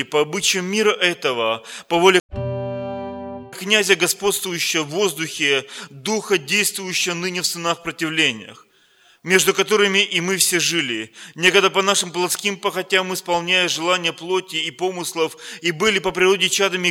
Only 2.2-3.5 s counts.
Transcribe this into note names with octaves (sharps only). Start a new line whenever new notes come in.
F2 B2 G3 G4